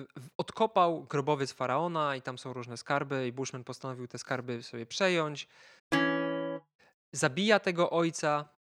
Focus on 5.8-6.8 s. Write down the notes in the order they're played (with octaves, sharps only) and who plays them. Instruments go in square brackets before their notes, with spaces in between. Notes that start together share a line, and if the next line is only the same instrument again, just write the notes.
[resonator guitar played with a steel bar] E3 C#4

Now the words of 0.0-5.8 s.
odkopał grobowiec faraona i tam są różne skarby i Bushman postanowił te skarby sobie przejąć.